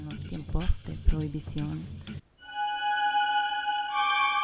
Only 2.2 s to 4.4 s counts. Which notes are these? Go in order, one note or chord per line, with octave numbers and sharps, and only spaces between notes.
G#5 F#6
G#5 C#6 D6 G6 D7